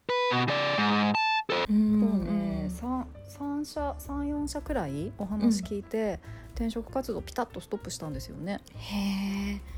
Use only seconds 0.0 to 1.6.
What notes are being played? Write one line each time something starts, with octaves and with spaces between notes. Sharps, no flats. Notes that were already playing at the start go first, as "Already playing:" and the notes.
B4
B2
C#3 D5
G#2
A5
A4 C5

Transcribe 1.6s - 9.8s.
うんそうね、三三社三四社くらいお話聞いて、転職活動ピタッとストップしたんですよね。へえ